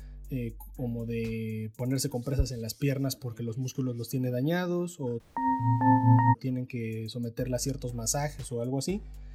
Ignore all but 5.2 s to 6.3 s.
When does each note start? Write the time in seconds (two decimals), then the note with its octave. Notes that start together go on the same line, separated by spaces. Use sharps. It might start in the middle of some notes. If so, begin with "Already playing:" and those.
5.37 C4 A#5
5.59 A#2
5.81 C4 A5
6.03 A#2
6.19 A#5